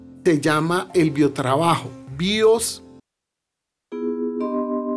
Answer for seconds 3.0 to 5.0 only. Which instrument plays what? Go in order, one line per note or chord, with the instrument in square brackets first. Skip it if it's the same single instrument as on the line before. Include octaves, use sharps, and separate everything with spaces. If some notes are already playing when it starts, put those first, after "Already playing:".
[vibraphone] B3 E4 F4 G#4
B3 D4 G4 D#5 C6